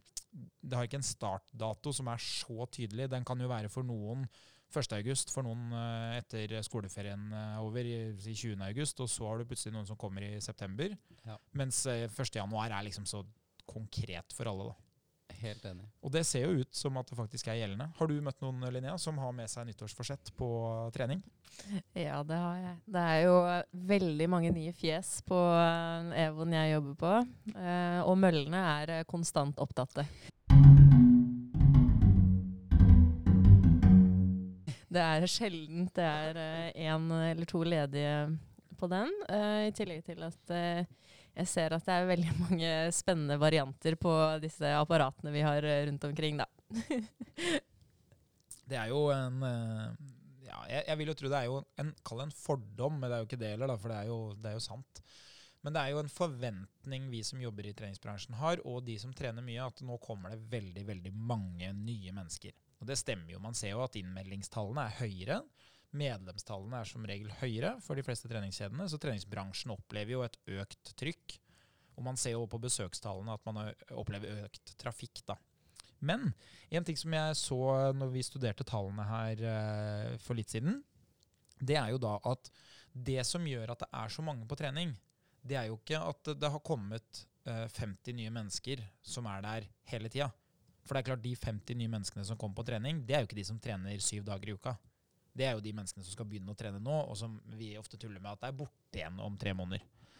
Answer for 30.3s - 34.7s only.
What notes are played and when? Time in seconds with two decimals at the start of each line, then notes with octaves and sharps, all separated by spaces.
30.50 C#3
30.63 C#3
30.77 C#3
30.91 B2
31.54 D3
31.60 C#3
31.74 B2
31.88 A2
32.02 G2
32.16 F#2
32.71 E2
32.80 F#2
32.89 E2
33.26 F#2
33.45 G2
33.63 E2
33.83 F#2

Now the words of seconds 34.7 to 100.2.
Det er sjelden det er én eller to ledige på den. I tillegg til at jeg ser at det er veldig mange spennende varianter på disse apparatene vi har rundt omkring, da. Det er jo en eh, ja, jeg, jeg vil jo tro det er jo en, kall det en fordom, men det er jo ikke det heller, for det er, jo, det er jo sant. Men det er jo en forventning vi som jobber i treningsbransjen har, og de som trener mye, at nå kommer det veldig veldig mange nye mennesker. Og det stemmer jo. Man ser jo at innmeldingstallene er høyere. Medlemstallene er som regel høyere for de fleste treningskjedene, så treningsbransjen opplever jo et økt trykk. Og man ser jo på besøkstallene at man opplever økt trafikk, da. Men en ting som jeg så når vi studerte tallene her eh, for litt siden, det er jo da at det som gjør at det er så mange på trening, det er jo ikke at det har kommet eh, 50 nye mennesker som er der hele tida. For det er klart, de 50 nye menneskene som kommer på trening, det er jo ikke de som trener syv dager i uka. Det er jo de menneskene som skal begynne å trene nå, og som vi ofte tuller med at det er borte igjen om tre måneder.